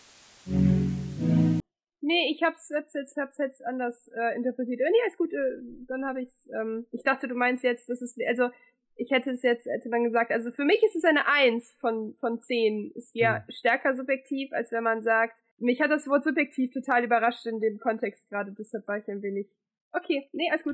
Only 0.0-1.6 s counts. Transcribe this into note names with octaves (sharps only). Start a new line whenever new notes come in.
D#2 C#3 F#3
A2 E3 B3 D#4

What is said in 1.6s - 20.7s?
Nee, ich hab's, hab's jetzt, hab's jetzt anders äh, interpretiert. Äh, nee, ist gut, äh, dann habe ich's, ähm, ich dachte, du meinst jetzt, das ist, also, ich hätte es jetzt, hätte man gesagt, also für mich ist es eine Eins von, von zehn. Ist ja hm. stärker subjektiv, als wenn man sagt, mich hat das Wort subjektiv total überrascht in dem Kontext gerade, deshalb war ich ein wenig, okay, nee, alles gut.